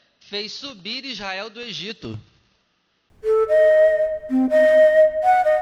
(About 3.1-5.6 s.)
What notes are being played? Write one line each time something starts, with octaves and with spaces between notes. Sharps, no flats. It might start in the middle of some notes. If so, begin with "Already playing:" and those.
A4
D#5
C4
D#5
F#5
D#5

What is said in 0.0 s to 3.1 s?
fez subir Israel do Egito.